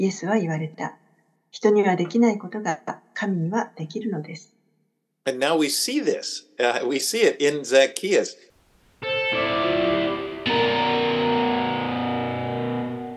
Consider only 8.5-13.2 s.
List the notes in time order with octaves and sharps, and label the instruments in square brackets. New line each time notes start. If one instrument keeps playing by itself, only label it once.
[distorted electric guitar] A4 [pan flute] C5
[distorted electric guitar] E4 D5
[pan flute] F4
G4
[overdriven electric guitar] B2 A#4